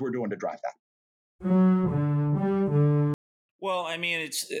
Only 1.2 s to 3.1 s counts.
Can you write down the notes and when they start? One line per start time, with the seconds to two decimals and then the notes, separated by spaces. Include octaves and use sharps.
1.43 F#3
1.88 D3
2.35 G3
2.69 D3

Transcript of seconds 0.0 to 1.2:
we're doing to drive that.